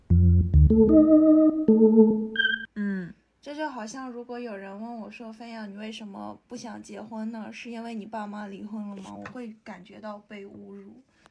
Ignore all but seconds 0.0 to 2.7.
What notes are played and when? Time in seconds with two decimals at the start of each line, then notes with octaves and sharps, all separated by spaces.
0.10 F2
0.54 D2
0.70 A3
0.89 D#4
1.68 A3
2.36 G6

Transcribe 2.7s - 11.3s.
嗯这就好像如果有人问我说：“飞扬，你为什么不想结婚呢？是因为你爸妈离婚了吗？”我会感觉到被侮辱。